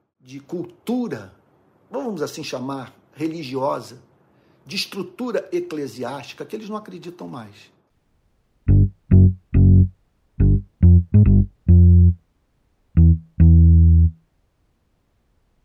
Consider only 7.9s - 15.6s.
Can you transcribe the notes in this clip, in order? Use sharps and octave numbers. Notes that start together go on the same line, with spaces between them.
G1 G2
F#1 F#2
F#1 F#2
G1 G2
F2
G#2
G1 G2
F2
E2
E2